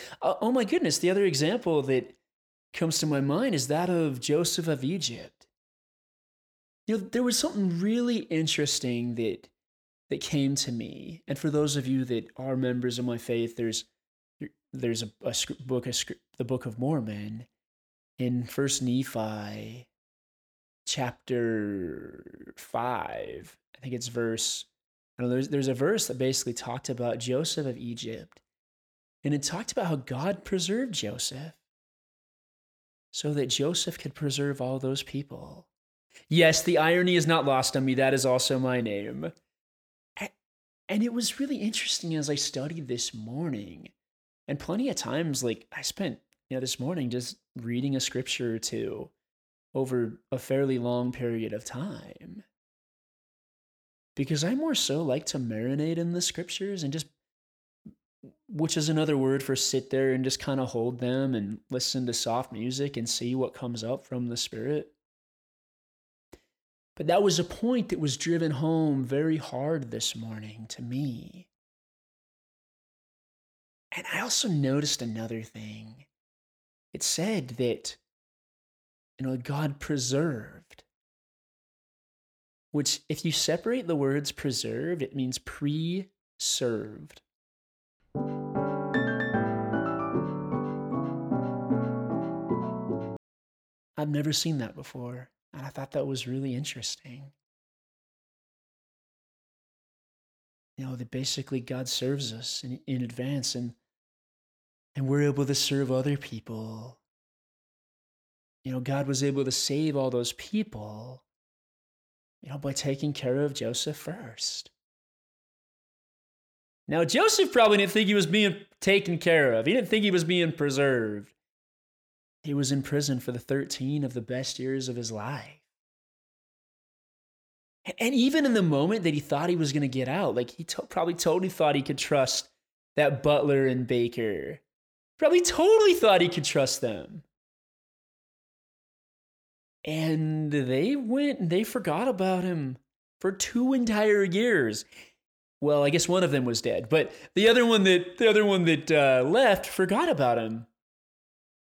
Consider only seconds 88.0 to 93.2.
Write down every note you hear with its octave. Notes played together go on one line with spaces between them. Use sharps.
D3 G3 B3
D3 G3 C#4
B2 A3 C#4 A6
G6
A6
A2 G3 B3 G6
E3 G3 C#4 F#6
E6
D6
D3 F#3 B3
D3 G3 B3 C#6
C#3 E3 B3 C#6
B2 G3 C#4
B2 A3 C#4
E3 G3 C#4
B2 F#3 A3 B5
E5
A2 F#3 A3 C#4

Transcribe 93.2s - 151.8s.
I've never seen that before, and I thought that was really interesting. you know that basically god serves us in, in advance and and we're able to serve other people. You know god was able to save all those people you know by taking care of joseph first. Now joseph probably didn't think he was being taken care of. He didn't think he was being preserved he was in prison for the 13 of the best years of his life and even in the moment that he thought he was going to get out, like he to- probably totally thought he could trust that Butler and Baker. Probably totally thought he could trust them. And they went and they forgot about him for two entire years. Well, I guess one of them was dead, but the other one that the other one that uh, left forgot about him.